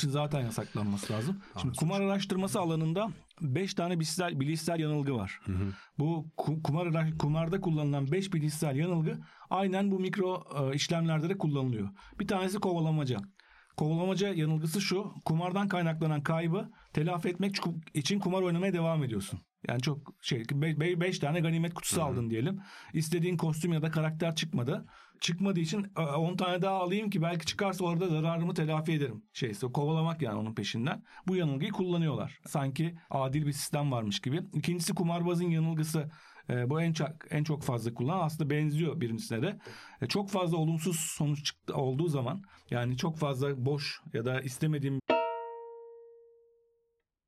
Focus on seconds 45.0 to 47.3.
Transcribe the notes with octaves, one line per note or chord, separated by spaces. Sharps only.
A#4 E5